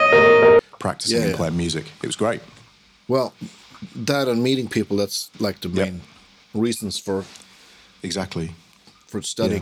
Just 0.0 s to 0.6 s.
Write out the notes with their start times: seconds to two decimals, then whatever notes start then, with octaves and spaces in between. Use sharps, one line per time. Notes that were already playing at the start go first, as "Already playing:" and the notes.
Already playing: C#5 D#5
0.12 A#4
0.42 A#4